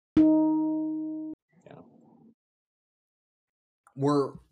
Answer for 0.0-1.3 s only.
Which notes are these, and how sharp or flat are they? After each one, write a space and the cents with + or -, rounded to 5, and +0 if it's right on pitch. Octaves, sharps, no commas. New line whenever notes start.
D#4 +5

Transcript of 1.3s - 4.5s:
yeah. We're